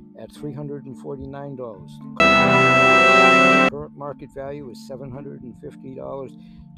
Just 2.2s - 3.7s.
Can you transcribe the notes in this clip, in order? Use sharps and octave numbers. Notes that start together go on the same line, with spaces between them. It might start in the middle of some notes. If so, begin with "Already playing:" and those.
Already playing: E2 C3 E3 G3 B3 E5
F#3 C4 G4 E5
D3 G3 C4 F#4 C5